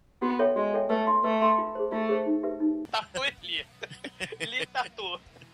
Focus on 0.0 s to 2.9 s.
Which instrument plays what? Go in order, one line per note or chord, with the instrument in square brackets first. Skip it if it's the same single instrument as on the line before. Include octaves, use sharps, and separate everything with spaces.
[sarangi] B3 [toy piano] F#4
[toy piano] A4 C#5 E5 G5
[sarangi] G#3 [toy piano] F#4
[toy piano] A4 C#5 E5 G5
[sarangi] A3 [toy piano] B4
[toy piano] E5 G#5 C6
[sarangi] A3 [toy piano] B4
[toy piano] E5 G#5 C6
F4
G#4 C5
[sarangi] A3 [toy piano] F4
[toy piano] G#4 C5
D#4
G4 B4 E5
D#4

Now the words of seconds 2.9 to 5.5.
Tatu e Lee. Lee e Tatu.